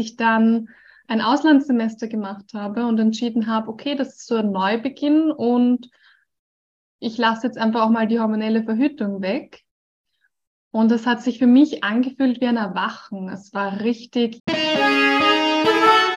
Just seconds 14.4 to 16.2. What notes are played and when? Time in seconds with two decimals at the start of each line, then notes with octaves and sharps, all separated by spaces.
14.48 E4
14.54 D#4
14.76 C#4 G#4
15.21 D#4
15.65 E4 A4
15.72 G#4
15.81 A4
15.86 F#4